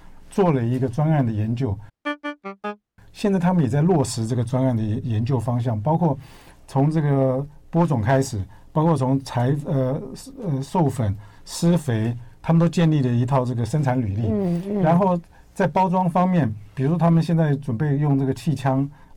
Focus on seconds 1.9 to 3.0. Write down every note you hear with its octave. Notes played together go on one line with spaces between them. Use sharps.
D4
D4
G3
G#3